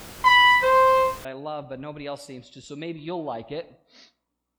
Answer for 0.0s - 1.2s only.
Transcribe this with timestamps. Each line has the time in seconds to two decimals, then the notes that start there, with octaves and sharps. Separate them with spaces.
0.24 B5
0.63 C5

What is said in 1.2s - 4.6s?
I love, but nobody else seems to, so maybe you'll like it.